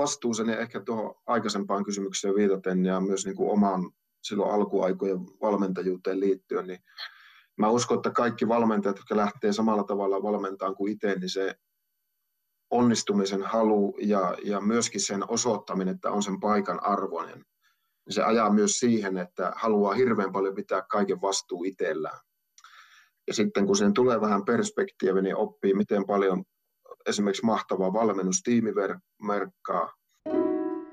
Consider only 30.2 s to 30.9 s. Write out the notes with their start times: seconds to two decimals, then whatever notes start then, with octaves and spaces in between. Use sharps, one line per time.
30.26 D#4
30.30 F#4
30.34 E4